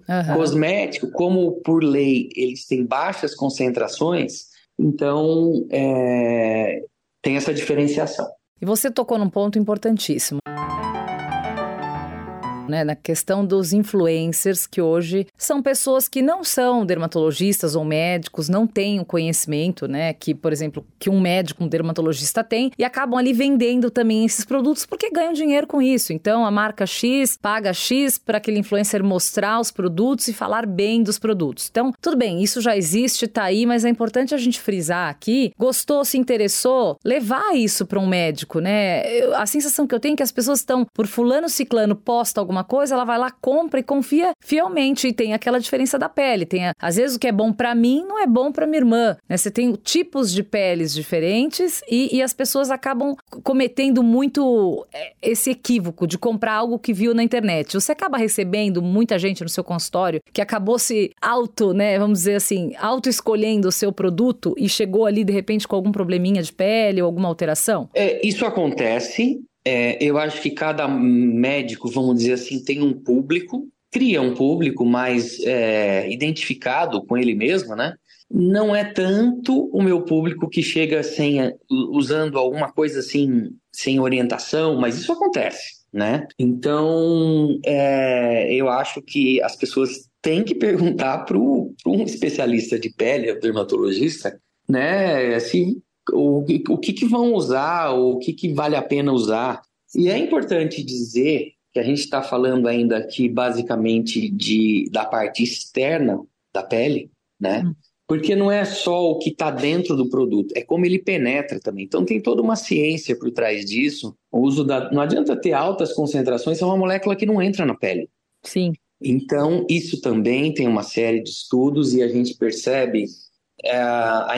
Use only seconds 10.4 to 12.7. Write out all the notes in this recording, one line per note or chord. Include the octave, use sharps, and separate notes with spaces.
D3
C6
E2
C6
A3
B5
F#3 G5
F#5
D3
F#5
E2 G5
A3 F#5
D5
F#3
D3 A5
E2
A3
F#3
B2 B5